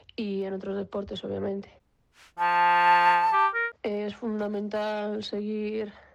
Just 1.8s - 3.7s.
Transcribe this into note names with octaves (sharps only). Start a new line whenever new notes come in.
F3 A5
G4
A#4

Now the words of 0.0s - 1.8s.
y en otros deportes, obviamente.